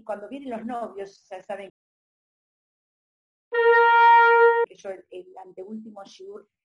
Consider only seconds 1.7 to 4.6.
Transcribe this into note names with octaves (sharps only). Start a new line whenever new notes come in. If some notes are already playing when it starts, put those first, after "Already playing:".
A#4